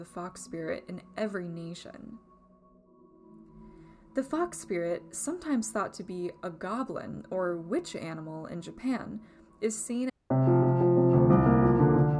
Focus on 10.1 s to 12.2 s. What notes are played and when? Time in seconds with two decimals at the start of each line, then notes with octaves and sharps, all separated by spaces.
10.30 C3
10.47 F3
10.63 F3
10.81 F3
10.97 C3
11.13 D2
11.30 C2
11.46 A#3
11.63 F3
11.80 D3
11.95 D3